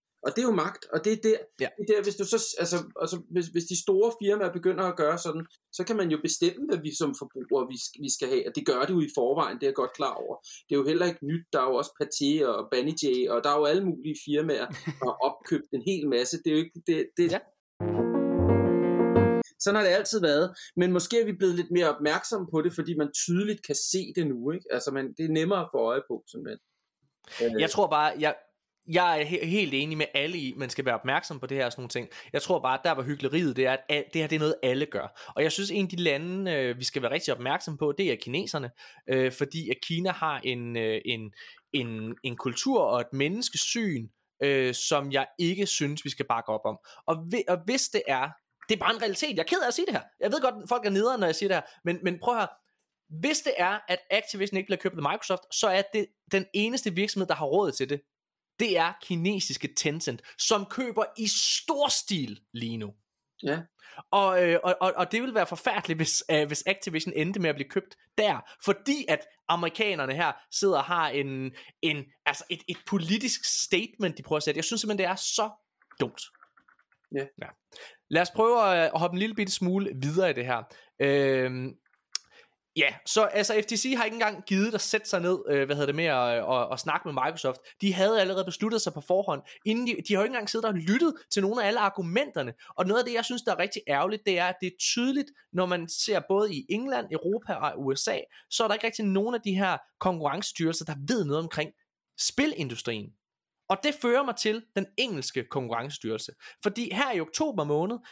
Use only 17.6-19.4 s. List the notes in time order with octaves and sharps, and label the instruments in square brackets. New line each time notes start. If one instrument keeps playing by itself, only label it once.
[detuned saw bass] G#2 [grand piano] F3
[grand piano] A#3
C#4
F3
[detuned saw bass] F2
[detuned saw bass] G2 [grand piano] A#3
[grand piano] F3
F3
A#3
[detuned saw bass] G2 [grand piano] A#3